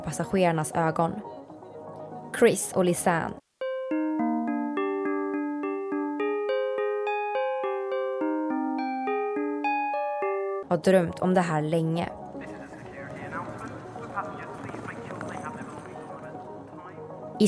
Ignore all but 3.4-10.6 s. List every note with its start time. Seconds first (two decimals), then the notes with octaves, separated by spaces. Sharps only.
3.61 C5
3.91 D#4
4.19 A#3
4.48 D4
4.77 G4
5.06 D4
5.34 D4
5.63 G4
5.92 D4
6.20 G#4
6.49 C5
6.78 G#4
7.07 G#5
7.35 C5
7.64 G4
7.92 C5
8.21 D#4
8.50 C4
8.79 G5
9.07 G#4
9.36 D4
9.64 G#5
9.94 D5
10.22 G4